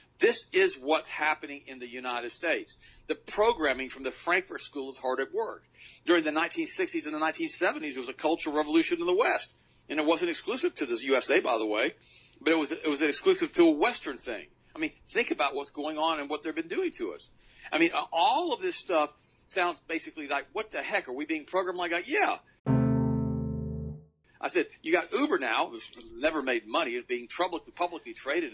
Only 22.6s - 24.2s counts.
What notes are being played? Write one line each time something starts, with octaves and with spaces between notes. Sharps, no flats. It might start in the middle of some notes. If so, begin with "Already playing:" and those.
D#2 C3 A3